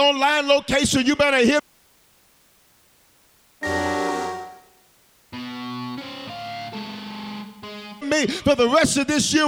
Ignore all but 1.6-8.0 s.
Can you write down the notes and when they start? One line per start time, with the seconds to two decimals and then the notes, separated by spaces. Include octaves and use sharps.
3.63 F2 F#3 D4 G4 A#4 A#6
5.33 B2
5.98 C#4 C5
6.27 A2 F5
6.73 G#3 A4
7.63 G#3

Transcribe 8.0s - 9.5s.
me. For the rest of this year,